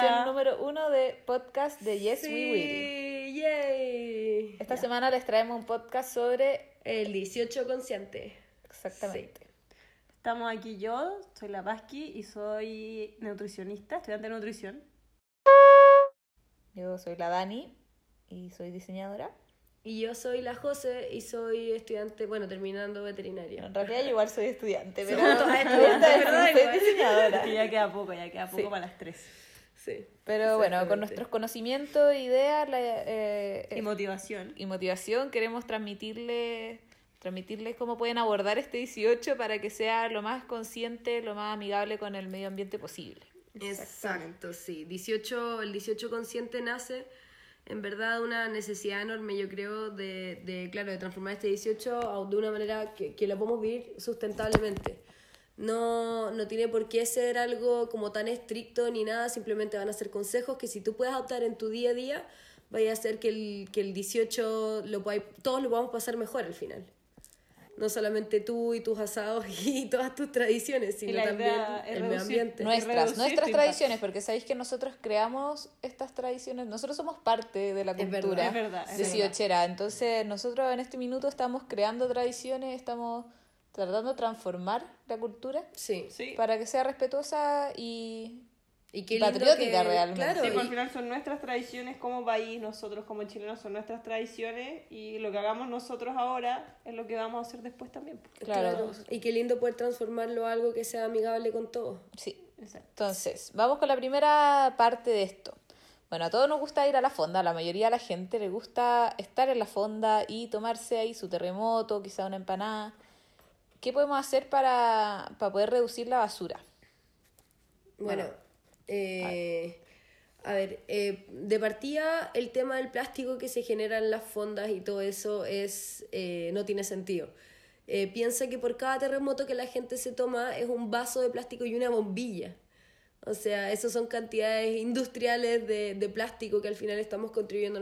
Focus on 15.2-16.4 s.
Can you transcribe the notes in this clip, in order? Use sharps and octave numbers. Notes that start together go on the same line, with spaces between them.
C#5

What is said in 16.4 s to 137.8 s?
Yo soy la Dani y soy diseñadora. Y yo soy la José y soy estudiante, bueno, terminando veterinaria. En realidad yo igual soy estudiante, pero ¿verdad? soy diseñadora. Que ya queda poco, ya queda poco Sí. para las tres. Sí. Pero bueno, con nuestros conocimientos, ideas la- eh, Y motivación. y motivación queremos transmitirle transmitirles cómo pueden abordar este 18 para que sea lo más consciente, lo más amigable con el medio ambiente posible. Exacto, sí. 18, el 18 consciente nace en verdad una necesidad enorme, yo creo, de, de claro, de transformar este 18 a- de una manera que, que lo podamos vivir sustentablemente. No, no tiene por qué ser algo como tan estricto ni nada, simplemente van a ser consejos que si tú puedes adoptar en tu día a día, vaya a hacer que el, que el 18 lo todos lo podamos pasar mejor al final. No solamente tú y tus asados y todas tus tradiciones, sino también el medio ambiente. Nuestras, nuestras tradiciones, porque sabéis que nosotros creamos estas tradiciones, nosotros somos parte de la Es verdad, cultura es verdad, es de verdad. Siochera, entonces nosotros en este minuto estamos creando tradiciones, estamos tratando de transformar la cultura Sí. Sí. para que sea respetuosa y, Y qué lindo patriótica que- realmente. Claro, Sí, y- pues al final son nuestras tradiciones como país, nosotros como chilenos son nuestras tradiciones y lo que hagamos nosotros ahora es lo que vamos a hacer después también. pues. Claro. claro. Y qué lindo poder transformarlo a algo que sea amigable con todos. Sí. Exacto. Entonces, vamos con la primera parte de esto. Bueno, a todos nos gusta ir a la fonda, a la mayoría de la gente le gusta estar en la fonda y tomarse ahí su terremoto, quizá una empanada. ¿Qué podemos hacer para, para poder reducir la basura? Bueno, eh, a ver, eh, de partida el tema del plástico que se genera en las fondas y todo eso es eh, no tiene sentido. Eh, piensa que por cada terremoto que la gente se toma es un vaso de plástico y una bombilla. O sea, esas son cantidades industriales de, de plástico que al final estamos contribuyendo a